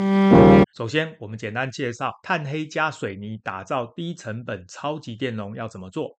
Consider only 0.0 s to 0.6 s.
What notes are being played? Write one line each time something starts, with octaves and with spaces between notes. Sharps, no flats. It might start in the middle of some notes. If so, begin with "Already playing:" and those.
Already playing: G3
D#2 C#3 F3 A#3